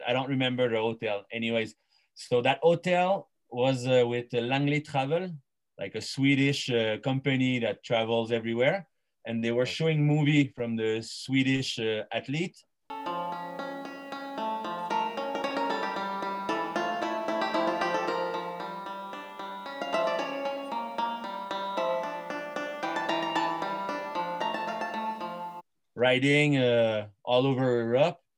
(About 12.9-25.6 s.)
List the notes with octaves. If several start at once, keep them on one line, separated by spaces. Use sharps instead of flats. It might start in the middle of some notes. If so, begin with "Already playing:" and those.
Already playing: C#4 A4
F3
C#4
C#4
C#4
C#4
A3
F3
A3 A#4
C#4
A#4
C#4 C#5
A#4
G3 A4
G4
G3
G3
E3 A4
A3 F4
A3 E4
A3 E4
G4
F3 E4
F4
F3 G4
A4
F3 A#4
F3
G3
G3
D4
G3
C#4
F5
F3 E5
D5
C#4 C#5
C#4
A#3
A#3
G3
G3
F3 E5
D4
D4
D4
E3 G5
A5
E3 A#5
A#5
E3 A5
G3
D4
F3
A3 A#5
A5
A3 F5
A5
A3
F3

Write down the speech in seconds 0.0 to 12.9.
I don't remember the hotel. Anyways, so that hotel was uh, with uh, Langley Travel, like a Swedish uh, company that travels everywhere. and they were showing movie from the Swedish uh, athlete